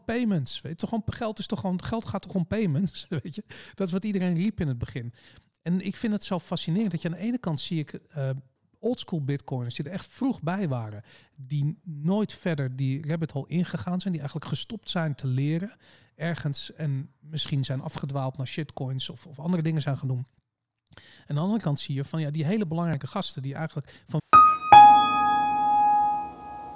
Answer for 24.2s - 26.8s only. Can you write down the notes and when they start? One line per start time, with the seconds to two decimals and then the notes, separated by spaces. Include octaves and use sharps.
24.33 D#6
24.72 G#5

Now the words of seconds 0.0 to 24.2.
payments. Weet gewoon geld is toch gewoon geld gaat toch om payments, weet je? Dat is wat iedereen riep in het begin. En ik vind het zo fascinerend dat je aan de ene kant zie ik uh, oldschool bitcoiners die er echt vroeg bij waren, die nooit verder die rabbit hole ingegaan zijn, die eigenlijk gestopt zijn te leren ergens en misschien zijn afgedwaald naar shitcoins of, of andere dingen zijn gaan doen. Aan de andere kant zie je van ja, die hele belangrijke gasten die eigenlijk van